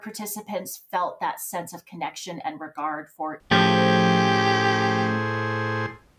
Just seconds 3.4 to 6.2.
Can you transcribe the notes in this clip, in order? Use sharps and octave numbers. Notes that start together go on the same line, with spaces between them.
A2 F3 A3 C#4 G4 G#4 C5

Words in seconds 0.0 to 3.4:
participants felt that sense of connection and regard for